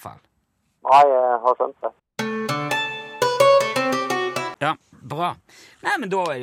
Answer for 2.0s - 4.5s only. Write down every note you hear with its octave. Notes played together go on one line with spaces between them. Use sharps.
A3
D3
A5
B4
C#5
A3
C4
G4
F#4
E4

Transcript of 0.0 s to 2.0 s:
fall. Nei, jeg har skjønt det.